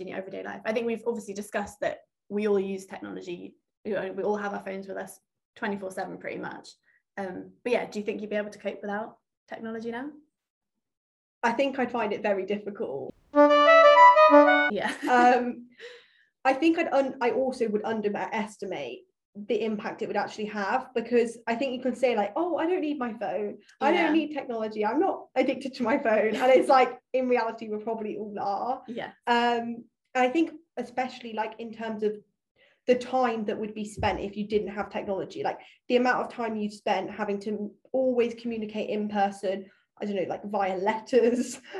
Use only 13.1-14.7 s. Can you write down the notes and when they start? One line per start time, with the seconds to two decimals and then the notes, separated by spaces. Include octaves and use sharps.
13.36 D4
13.49 D5
13.67 E5
13.83 D5
13.96 B5
14.16 D#5
14.32 D4
14.47 F#5